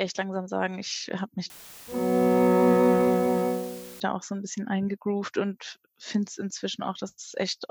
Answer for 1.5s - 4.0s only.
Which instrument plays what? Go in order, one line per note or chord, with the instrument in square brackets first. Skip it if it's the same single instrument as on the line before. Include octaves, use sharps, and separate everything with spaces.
[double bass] F#3 B3